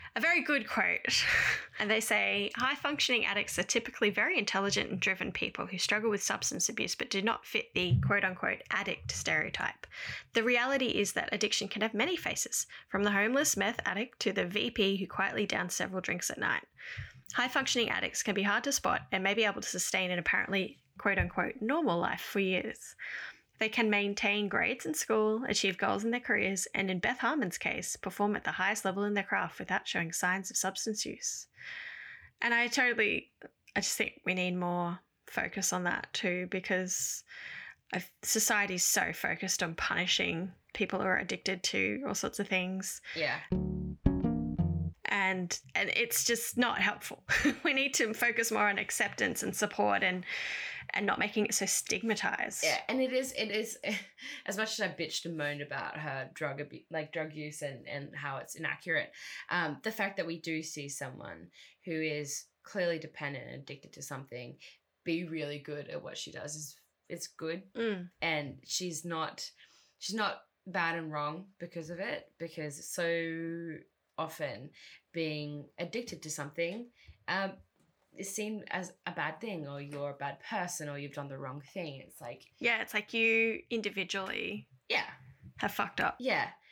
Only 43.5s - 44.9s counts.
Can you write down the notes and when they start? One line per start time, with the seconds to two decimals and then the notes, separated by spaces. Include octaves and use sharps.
43.52 D2 F#3
44.06 D#1 C#2 F#3 C#4
44.22 D1 E3 A#3 D4
44.58 F2 D#3 F3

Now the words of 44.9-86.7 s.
and and it's just not helpful. we need to focus more on acceptance and support and and not making it so stigmatized. Yeah, and it is it is as much as I bitched and moaned about her drug abu- like drug use and and how it's inaccurate. Um, the fact that we do see someone who is clearly dependent and addicted to something be really good at what she does is it's good, Mm. and she's not she's not bad and wrong because of it because so often being addicted to something um, is seen as a bad thing or you're a bad person or you've done the wrong thing. It's like, Yeah, it's like you individually yeah, have fucked up. yeah.